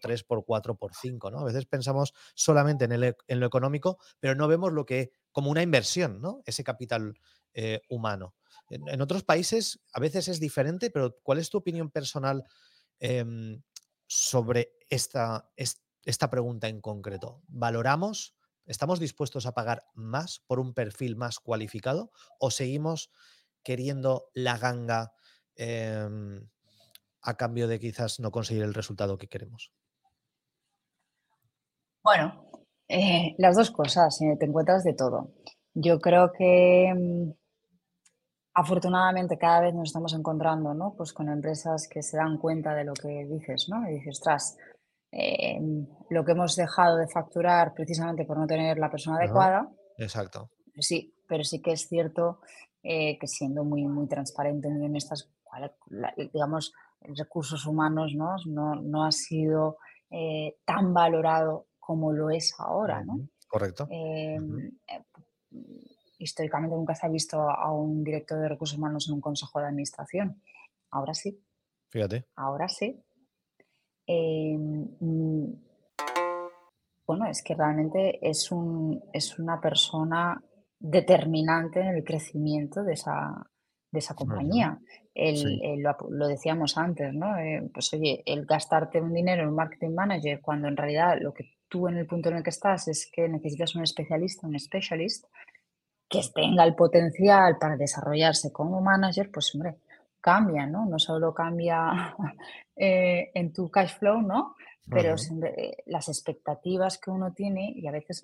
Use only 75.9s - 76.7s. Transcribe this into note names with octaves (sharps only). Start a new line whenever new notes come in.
D3
B2
F3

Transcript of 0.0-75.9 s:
tres, por cuatro, por cinco, ¿no? A veces pensamos solamente en, en lo económico, pero no vemos lo que como una inversión, ¿no? Ese capital eh, humano. En, otros países a veces es diferente, pero ¿cuál es tu opinión personal em, sobre esta, esta pregunta en concreto? ¿Valoramos ¿Estamos dispuestos a pagar más por un perfil más cualificado o seguimos queriendo la ganga em, a cambio de quizás no conseguir el resultado que queremos? Bueno, eh, las dos cosas, te encuentras de todo. Yo creo que em, afortunadamente cada vez nos estamos encontrando ¿no? pues con empresas que se dan cuenta de lo que dices, ¿no? Y dices, tras, eh, lo que hemos dejado de facturar precisamente por no tener la persona adecuada. Exacto. Sí, pero sí que es cierto eh, que siendo muy, muy transparente, muy honestas, digamos, recursos humanos ¿no? no, ha sido eh, tan valorado como lo es ahora. ¿no? Correcto. Históricamente nunca se ha visto a un director de recursos humanos en un consejo de administración. Ahora sí. Fíjate. Ahora sí. Em, mm,